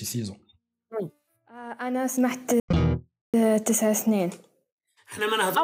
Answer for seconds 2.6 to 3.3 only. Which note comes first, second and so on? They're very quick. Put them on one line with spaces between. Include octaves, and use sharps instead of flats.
F3 E2 D#3 B2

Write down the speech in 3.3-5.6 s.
Ah,